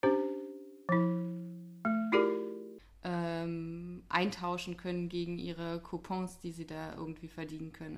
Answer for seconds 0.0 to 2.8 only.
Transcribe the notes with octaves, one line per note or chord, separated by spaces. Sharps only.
C#4 D4 G4 C5
F3 E4
A3
E4 F4 G4 G#4 A#4 D5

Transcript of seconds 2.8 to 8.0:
ähm, eintauschen können gegen ihre Coupons, die sie da irgendwie verdienen können.